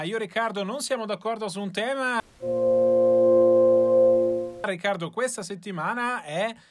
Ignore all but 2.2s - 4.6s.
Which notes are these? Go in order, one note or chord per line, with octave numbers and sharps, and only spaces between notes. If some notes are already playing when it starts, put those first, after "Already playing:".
A#2 F4 C5